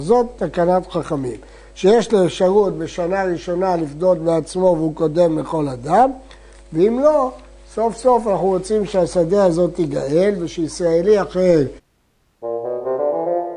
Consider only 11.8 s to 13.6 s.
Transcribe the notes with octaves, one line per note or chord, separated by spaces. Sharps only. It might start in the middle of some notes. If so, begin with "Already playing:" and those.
A#2
B2
C3
D3
E3
F3